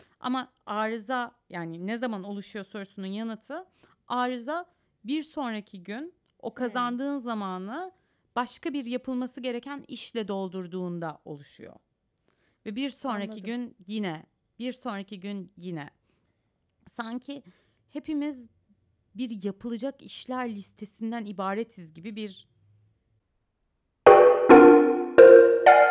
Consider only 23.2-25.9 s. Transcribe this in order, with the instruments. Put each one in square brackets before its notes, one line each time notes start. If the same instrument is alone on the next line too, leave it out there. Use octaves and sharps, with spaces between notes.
[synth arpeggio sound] F#4 G#4 B4 D5 G5
C4 D4 F4 A#4 F#5
F4 A#4 C5
D5 F#5 G#5 F6 C7